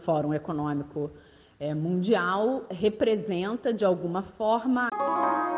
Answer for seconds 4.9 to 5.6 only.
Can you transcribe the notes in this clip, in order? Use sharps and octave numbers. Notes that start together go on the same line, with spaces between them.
G#4
C#5
E4
F4
D#4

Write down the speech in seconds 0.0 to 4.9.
Fórum Econômico é, Mundial representa, de alguma forma,